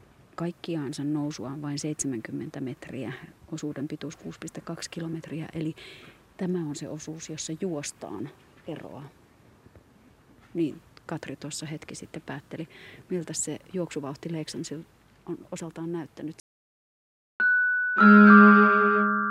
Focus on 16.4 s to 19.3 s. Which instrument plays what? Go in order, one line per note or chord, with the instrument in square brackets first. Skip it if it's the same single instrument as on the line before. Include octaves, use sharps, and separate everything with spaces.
[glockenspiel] F#6
[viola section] G#3 [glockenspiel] E6 F6 G#6
[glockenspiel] D6 F6 G6